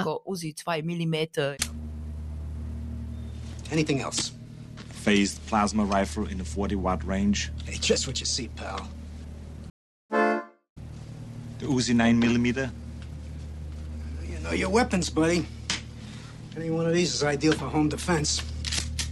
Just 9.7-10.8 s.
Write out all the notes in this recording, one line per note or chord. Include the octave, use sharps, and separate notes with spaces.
A3 D4 F4 A4 C5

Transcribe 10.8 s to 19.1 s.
The Uzi 9mm. You know your weapons, buddy. Any one of these is ideal for home defense.